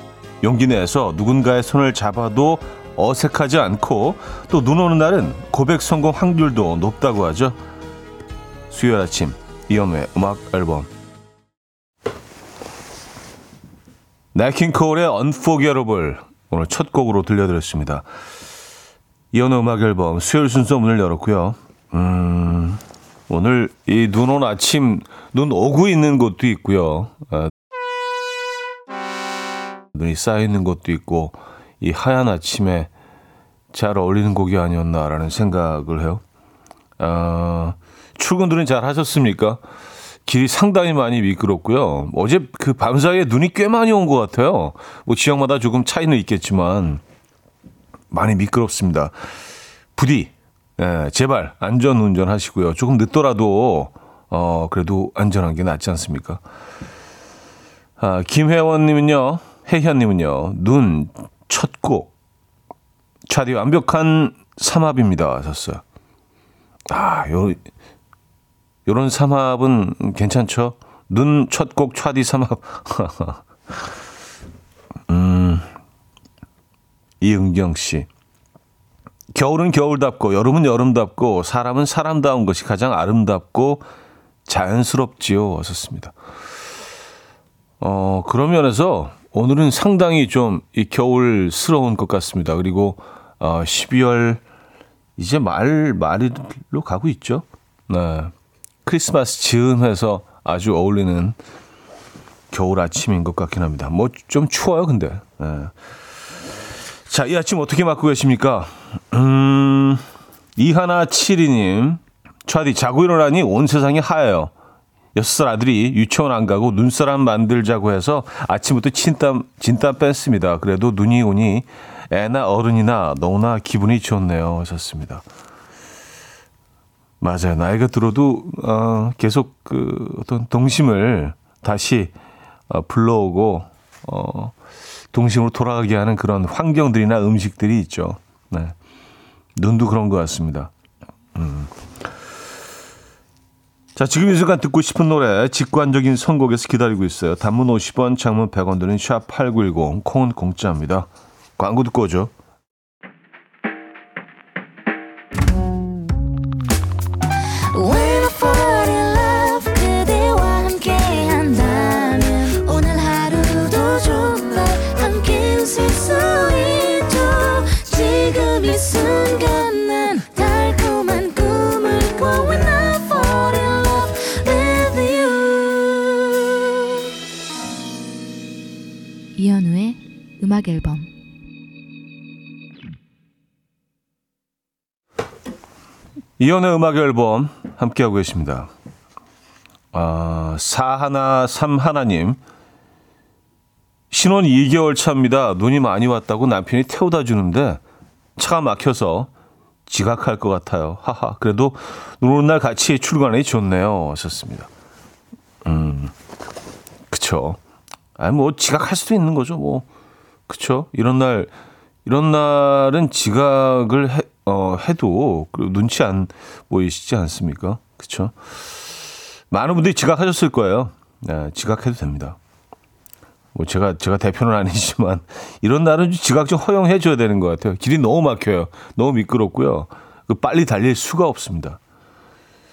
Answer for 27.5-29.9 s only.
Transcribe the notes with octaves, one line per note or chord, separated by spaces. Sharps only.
B4
G3 C4 F#4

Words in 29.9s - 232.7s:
눈이 쌓여 있는 곳도 있고 이 하얀 아침에 잘 어울리는 곡이 아니었나라는 생각을 해요. 아, 출근들은 잘 하셨습니까? 길이 상당히 많이 미끄럽고요. 어제 그 밤사이에 눈이 꽤 많이 온것 같아요. 뭐 지역마다 조금 차이는 있겠지만 많이 미끄럽습니다. 부디 예, 제발 안전 운전하시고요. 조금 늦더라도 어 그래도 안전한 게 낫지 않습니까? 아, 김혜원님은요, 혜현님은요, 눈첫곡 차디 완벽한 삼합입니다. 하셨어요. 아, 요 요런 삼합은 괜찮죠? 눈첫곡 차디 삼합. 음. 이은경 씨. 겨울은 겨울답고 여름은 여름답고 사람은 사람다운 것이 가장 아름답고 자연스럽지요. 왔었습니다. 어, 그런 면에서 오늘은 상당히 좀이 겨울스러운 것 같습니다. 그리고 어, 12월 이제 말 말로 가고 있죠. 네. 크리스마스 즈음해서 아주 어울리는 겨울 아침인 것 같긴 합니다. 뭐좀 추워요, 근데. 네. 자, 이 아침 어떻게 맞고 계십니까? 음, 이하나 칠이님, 차디 자고 일어나니 온 세상이 하얘요. 여섯 살 아들이 유치원 안 가고 눈사람 만들자고 해서 아침부터 진땀, 진땀 뺐습니다. 그래도 눈이 오니 애나 어른이나 너무나 기분이 좋네요. 하셨습니다. 맞아요. 나이가 들어도, 어, 계속 그 어떤 동심을 다시 어, 불러오고, 어, 동심으로 돌아가게 하는 그런 환경들이나 음식들이 있죠. 네. 눈도 그런 것 같습니다. 음. 자, 지금 이 순간 듣고 싶은 노래 직관적인 선곡에서 기다리고 있어요. 단문 50원, 장문 100원 드는 샵8910, 콩은 공짜입니다. 광고 듣고 오죠. 음악 앨범 이연의 음악 앨범 함께하고 계십니다. 아, 사하나 삼하나님 신혼 2개월 차입니다. 눈이 많이 왔다고 남편이 태워다 주는데 차가 막혀서 지각할 것 같아요. 하하. 그래도 눈 오는 날 같이 출근하니 좋네요. 하셨습니다. 음, 그쵸. 아니, 뭐, 지각할 수도 있는 거죠. 뭐, 그쵸. 이런 날, 이런 날은 지각을 해, 어, 해도 눈치 안 보이시지 않습니까? 그쵸? 많은 분들이 지각하셨을 거예요. 네, 지각해도 됩니다. 뭐 제가 제가 대표는 아니지만 이런 날은 지각 좀 허용해 줘야 되는 것 같아요. 길이 너무 막혀요. 너무 미끄럽고요. 그 빨리 달릴 수가 없습니다.